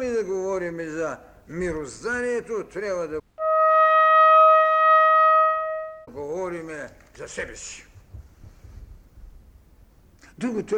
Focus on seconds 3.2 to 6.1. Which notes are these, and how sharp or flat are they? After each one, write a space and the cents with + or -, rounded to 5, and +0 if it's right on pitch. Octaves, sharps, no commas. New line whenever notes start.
D#5 +25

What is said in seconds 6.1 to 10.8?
говорим за себе си. Другото